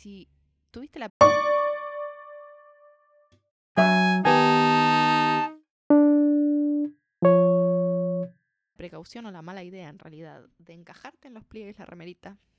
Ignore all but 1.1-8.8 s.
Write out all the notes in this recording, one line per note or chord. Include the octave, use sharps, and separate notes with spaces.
D5 C#6
F#3 E5 G#5
D#3 B3 D#4 G4 G#5 A5
D4
F3 C#5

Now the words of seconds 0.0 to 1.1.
si tuviste la